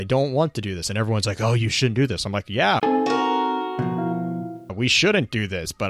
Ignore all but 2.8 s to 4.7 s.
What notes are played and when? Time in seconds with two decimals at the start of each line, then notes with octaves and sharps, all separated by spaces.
2.83 C4 D#4 A4 G#5
3.06 F#4 A#4
3.79 B2 F3
3.98 E4 F5